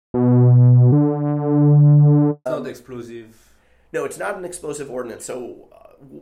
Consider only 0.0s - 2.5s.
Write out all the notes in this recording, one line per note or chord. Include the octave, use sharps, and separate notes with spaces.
B2
D3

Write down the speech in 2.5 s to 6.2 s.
um, not explosive no, it's not an explosive ordinance. So uh,